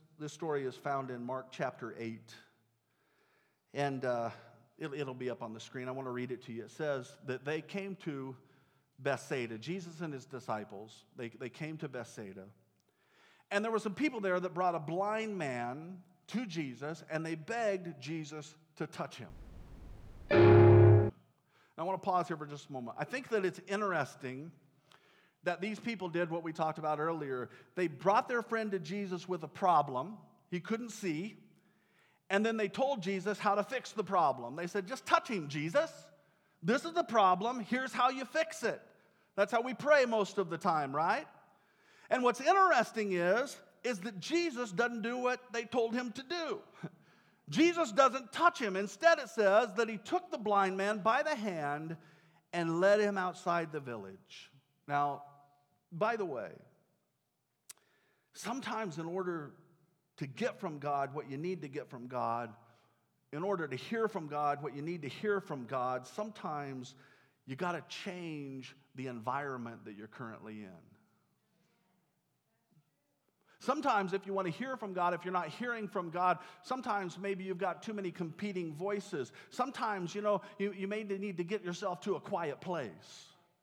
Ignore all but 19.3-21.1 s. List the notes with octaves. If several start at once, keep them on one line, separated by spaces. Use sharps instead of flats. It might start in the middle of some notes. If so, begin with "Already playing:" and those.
G#2 F4 G#4 D5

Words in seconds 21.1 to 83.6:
And I want to pause here for just a moment. I think that it's interesting that these people did what we talked about earlier. They brought their friend to Jesus with a problem he couldn't see, and then they told Jesus how to fix the problem. They said, Just touch him, Jesus. This is the problem. Here's how you fix it. That's how we pray most of the time, right? And what's interesting is, is that Jesus doesn't do what they told him to do. Jesus doesn't touch him. Instead, it says that he took the blind man by the hand and led him outside the village. Now, by the way, sometimes in order to get from God what you need to get from God, in order to hear from God what you need to hear from God, sometimes you got to change the environment that you're currently in. Sometimes, if you want to hear from God, if you're not hearing from God, sometimes maybe you've got too many competing voices. Sometimes, you know, you, you may need to get yourself to a quiet place.